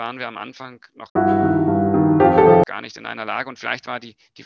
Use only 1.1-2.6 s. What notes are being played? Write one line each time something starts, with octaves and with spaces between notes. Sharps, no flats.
G2 E4 F#4
D#3
G2
D#3
F2 F4 G4
G4 A4
C3 F3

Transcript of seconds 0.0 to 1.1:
waren wir am Anfang noch